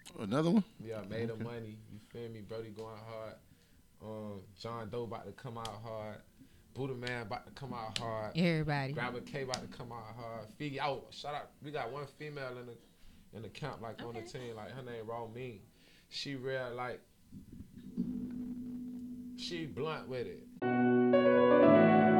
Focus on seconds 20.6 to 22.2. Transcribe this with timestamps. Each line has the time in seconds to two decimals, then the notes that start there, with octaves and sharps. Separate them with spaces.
20.62 B2 F#4 F#5
21.13 C#5
21.25 B4
21.37 C#5
21.50 D4 D5
21.62 A2 E3 E4 E5
21.75 F#4 F#5
21.88 F#4 F#5
22.00 F#4 F#5